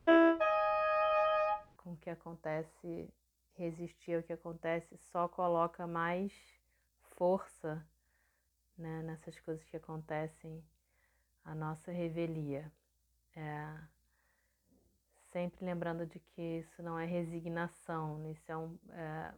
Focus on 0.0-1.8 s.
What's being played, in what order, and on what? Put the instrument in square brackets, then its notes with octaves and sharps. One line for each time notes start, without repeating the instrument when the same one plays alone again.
[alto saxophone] E4
[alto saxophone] D#5 [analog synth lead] G#5